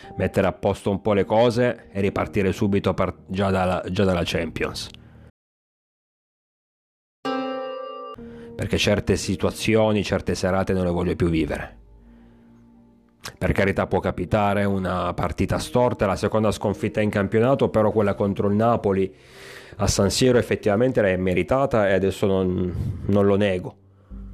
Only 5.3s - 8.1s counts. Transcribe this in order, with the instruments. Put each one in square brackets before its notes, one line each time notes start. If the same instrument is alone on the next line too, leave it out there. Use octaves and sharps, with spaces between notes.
[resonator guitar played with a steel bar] C4 [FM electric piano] A4 B4 C#5 [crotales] D6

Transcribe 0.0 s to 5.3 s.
mettere a posto un po' le cose e ripartire subito par- già, dalla, già dalla Champions.